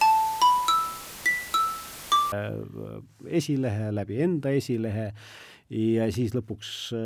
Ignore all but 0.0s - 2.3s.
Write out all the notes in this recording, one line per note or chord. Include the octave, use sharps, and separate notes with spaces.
A5
B5
E6
B6
E6
D6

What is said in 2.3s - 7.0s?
äh, esilehe, läbi enda esilehe ja siis lõpuks,